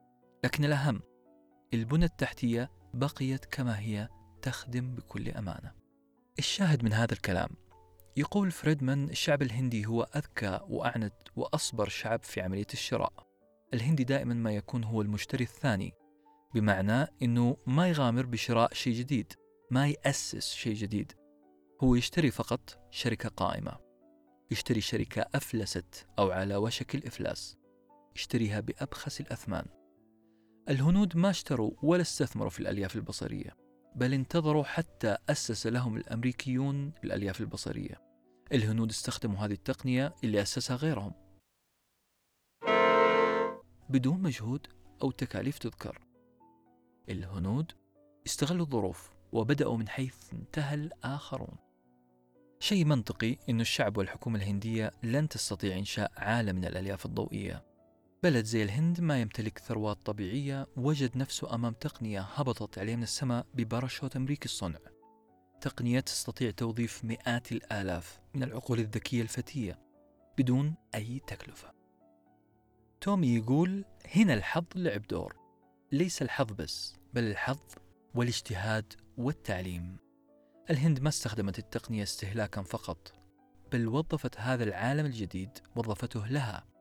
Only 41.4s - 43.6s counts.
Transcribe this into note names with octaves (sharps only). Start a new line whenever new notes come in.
F2 D3 A3 A#4 C5